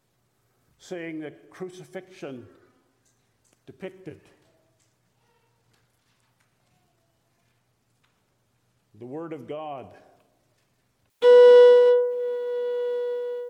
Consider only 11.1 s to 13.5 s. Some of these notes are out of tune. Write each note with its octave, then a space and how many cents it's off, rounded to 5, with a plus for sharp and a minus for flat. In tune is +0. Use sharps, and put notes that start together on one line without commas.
B4 -15
B4 -25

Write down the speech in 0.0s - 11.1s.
saying the crucifixion depicted. The Word of God